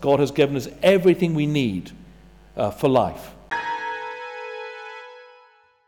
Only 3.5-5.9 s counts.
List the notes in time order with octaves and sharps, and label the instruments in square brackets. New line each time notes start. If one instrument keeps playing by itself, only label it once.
[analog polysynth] A4 B4 G#5 [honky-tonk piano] A#5 G#6 A#6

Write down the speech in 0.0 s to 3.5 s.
God has given us everything we need uh, for life